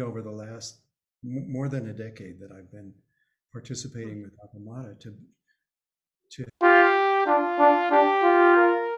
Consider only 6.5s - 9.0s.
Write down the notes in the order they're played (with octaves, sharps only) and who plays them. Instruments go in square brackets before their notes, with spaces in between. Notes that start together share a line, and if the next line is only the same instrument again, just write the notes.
[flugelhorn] F4 [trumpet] G4
[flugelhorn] D4 [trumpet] F4
[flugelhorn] D4
[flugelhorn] D4 [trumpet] G4
[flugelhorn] F4
[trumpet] A#4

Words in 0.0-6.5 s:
over the last m- more than a decade that I've been participating with Appamada to to